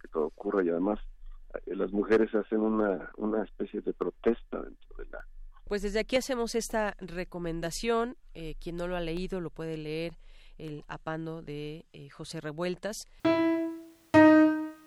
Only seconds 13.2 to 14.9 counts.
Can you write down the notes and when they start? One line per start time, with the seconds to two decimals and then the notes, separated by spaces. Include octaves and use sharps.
13.25 E4
14.14 D#4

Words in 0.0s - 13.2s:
que todo ocurra y además eh, las mujeres hacen una una especie de protesta dentro de la pues desde aquí hacemos esta recomendación. Eh, quien no lo ha leído lo puede leer el apando de eh, José Revueltas